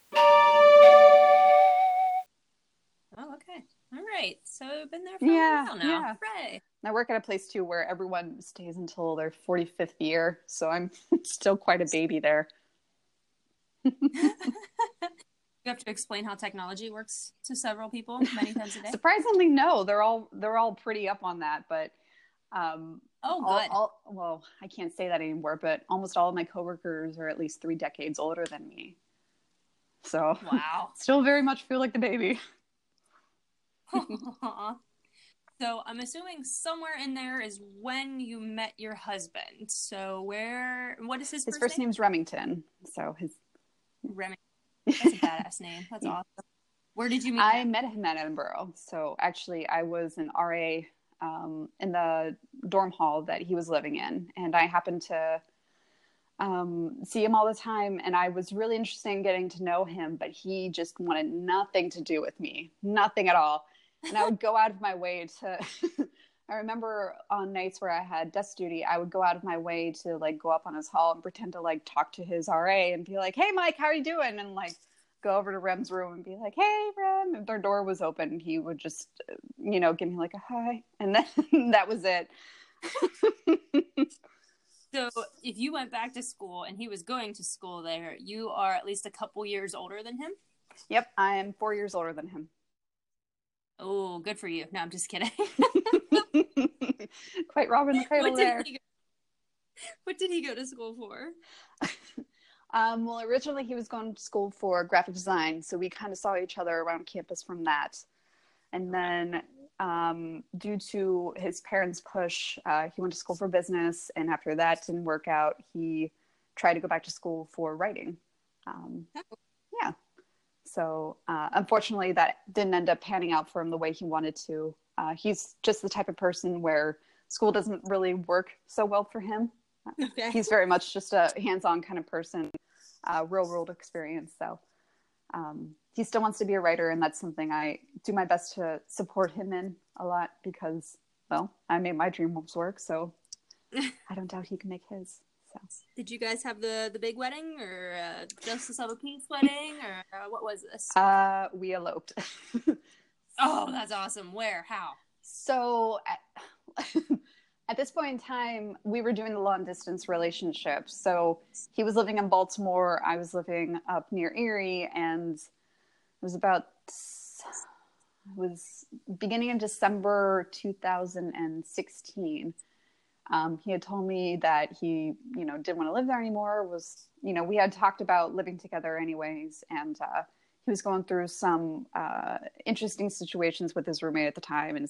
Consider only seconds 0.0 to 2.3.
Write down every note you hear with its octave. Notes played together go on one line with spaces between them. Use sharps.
D5 A#5
F#5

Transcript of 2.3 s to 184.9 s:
Oh, okay. All right. So I've been there for Yeah, a while now. yeah. Hooray. I work at a place too where everyone stays until their 45th year. So I'm still quite a baby there. You have to explain how technology works to several people many times a day. Surprisingly, no, they're all they're all pretty up on that. But um, Oh, good. all, well, I can't say that anymore. But almost all of my coworkers are at least three decades older than me. So Wow. still very much feel like the baby. so I'm assuming somewhere in there is when you met your husband. So where? What is his, His first, first name? name's Remington. So his Remington. That's a badass name. That's awesome. Where did you meet I him? met him at Edinboro. So actually, I was an RA um, in the dorm hall that he was living in, and I happened to um, see him all the time. And I was really interested in getting to know him, but he just wanted nothing to do with me, nothing at all. And I would go out of my way to. I remember on nights where I had desk duty, I would go out of my way to like go up on his hall and pretend to like talk to his RA and be like, "Hey, Mike, how are you doing?" And like go over to Rem's room and be like, "Hey, Rem." If their door was open, he would just, you know, give me like a hi, and then that was it. So if you went back to school and he was going to school there, you are at least a couple years older than him. yep, I am four years older than him. Oh, good for you. No, I'm just kidding. Quite Robin the Cradle what, there. he go, what did he go to school for? Um, well, originally he was going to school for graphic design, so we kind of saw each other around campus from that. And then, um, due to his parents' push, uh, he went to school for business, and after that didn't work out, he tried to go back to school for writing. Um, Oh. yeah. So, uh, unfortunately, that didn't end up panning out for him the way he wanted to. Uh, he's just the type of person where school doesn't really work so well for him Okay. he's very much just a hands-on kind of person uh, real world experience so um, he still wants to be a writer and that's something i do my best to support him in a lot because well i made my dream dreams work so i don't doubt he can make his so Did you guys have the the big wedding or uh, Justice of a Peace wedding or uh, what was this? uh, we eloped oh, that's awesome. Where? How? so at, this point in time we were doing the long distance relationship. So he was living in baltimore i was living up near erie and it was about it was beginning of december 2016 um, he had told me that he you know didn't want to live there anymore was you know we had talked about living together anyways and uh, he was going through some uh, interesting situations with his roommate at the time and